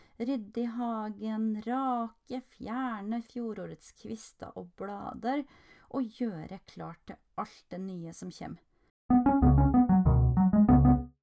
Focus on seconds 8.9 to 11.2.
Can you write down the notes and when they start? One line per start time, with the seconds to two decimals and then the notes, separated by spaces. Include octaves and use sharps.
9.10 B3
9.26 C#4
9.42 C#2 C#3 B3
9.58 C#4
9.74 B3
9.89 F#3
10.05 C#2 B2 D#3
10.37 F#3
10.53 G#3
10.69 C#2 C#3 B3
10.85 B3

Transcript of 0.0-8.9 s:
rydde i hagen, rake, fjerne fjorårets kvister og blader, og gjøre klart til alt det nye som kommer.